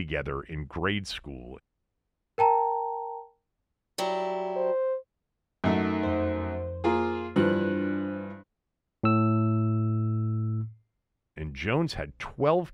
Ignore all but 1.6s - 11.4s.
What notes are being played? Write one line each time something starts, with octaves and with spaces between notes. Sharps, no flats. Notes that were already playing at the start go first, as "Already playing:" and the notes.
A#4 G5 A5 A#5
F#3 G3 E4
C5
F#2 A3 D#4 A#4 E5
F2 C5
A#3 F4 G#4
G2 E3 F3 D4 C5 F#6
A2 E6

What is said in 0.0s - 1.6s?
together in grade school,